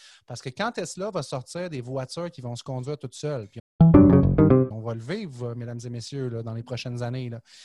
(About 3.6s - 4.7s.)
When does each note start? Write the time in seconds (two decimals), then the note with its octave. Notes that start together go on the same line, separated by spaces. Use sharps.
3.81 E3
3.94 F1 G2 F#3 D4
4.10 F#2 C#3
4.23 F#1
4.38 G2 D#3
4.50 C3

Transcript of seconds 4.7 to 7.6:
on va le vivre, mesdames et messieurs, dans les prochaines années, là,